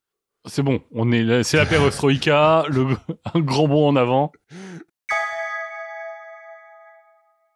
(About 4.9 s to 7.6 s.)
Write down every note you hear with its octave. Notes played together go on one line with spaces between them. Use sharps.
E5 G#5 D#6 G#6 B6 C#7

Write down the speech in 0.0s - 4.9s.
C'est bon, on est là, c'est la perestroïka, le, un grand bond en avant.